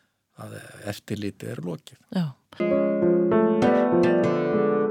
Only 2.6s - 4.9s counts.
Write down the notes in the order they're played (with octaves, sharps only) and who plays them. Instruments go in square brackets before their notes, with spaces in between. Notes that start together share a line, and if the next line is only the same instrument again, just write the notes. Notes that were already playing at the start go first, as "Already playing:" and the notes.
Already playing: [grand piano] F3 C#4 [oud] G#3
[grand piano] C#4
F3
A3
[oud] G3 [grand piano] B3
[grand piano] F3
[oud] G3
[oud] D3 [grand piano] F3
[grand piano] G#3